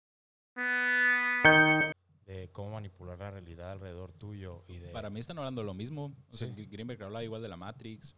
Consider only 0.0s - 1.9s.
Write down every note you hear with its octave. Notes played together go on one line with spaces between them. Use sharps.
B3
D#3 G6 C#7